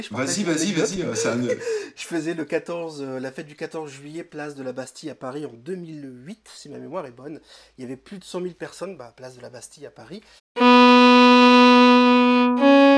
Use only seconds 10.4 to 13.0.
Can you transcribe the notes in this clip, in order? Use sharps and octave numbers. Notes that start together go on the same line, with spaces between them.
B3
C#4